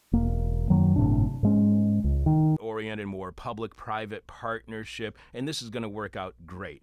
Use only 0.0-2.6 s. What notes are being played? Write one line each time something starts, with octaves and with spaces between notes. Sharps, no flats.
E1 A#3
F#2 D#3 F#3
G1 A2 C3 D4
G#2 G#3 C#4
C#2
D#3